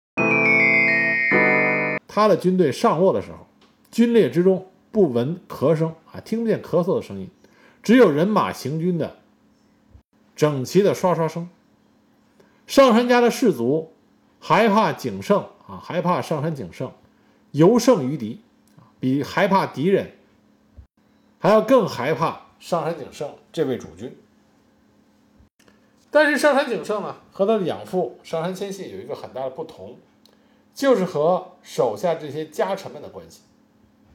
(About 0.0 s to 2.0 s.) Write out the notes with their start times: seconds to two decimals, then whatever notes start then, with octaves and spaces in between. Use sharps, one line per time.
0.17 C3 E3 A3 D#7
0.31 D7
0.46 C#7
0.60 C7
0.74 C7
0.88 A#6
1.31 D3 G3 B3 D#4 F#4 A6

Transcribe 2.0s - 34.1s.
他的军队上落的时候，军列之中不闻咳声啊，听不见咳嗽的声音，只有人马行军的整齐的刷刷声。上山家的士卒害怕景胜啊，害怕上山景胜尤胜于敌，比害怕敌人还要更害怕上山景胜这位主君。但是上山景胜呢，和他的养父上山谦信有一个很大的不同。就是和手下这些家臣们的关系。